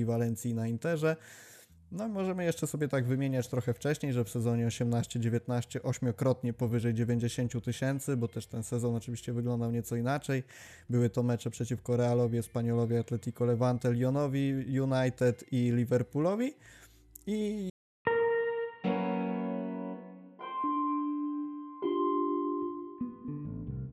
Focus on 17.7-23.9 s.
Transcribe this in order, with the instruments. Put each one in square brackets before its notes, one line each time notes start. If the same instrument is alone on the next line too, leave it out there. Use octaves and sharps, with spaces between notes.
[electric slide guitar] A#4
[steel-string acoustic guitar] F#3 A#3 B3 C#4 E4 C#5
[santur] C5 G5 C6
[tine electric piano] D4
[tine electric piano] D4 F4 G4 [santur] C6
[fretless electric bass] B3
D3
A1
C2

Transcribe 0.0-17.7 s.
Walencji i na Interze. No możemy jeszcze sobie tak wymieniać trochę wcześniej, że w sezonie 18-19 ośmiokrotnie powyżej 90 tysięcy, bo też ten sezon oczywiście wyglądał nieco inaczej. Były to mecze przeciwko Realowi, Espaniolowi, Atletico Levante, Lyonowi, United i Liverpoolowi. I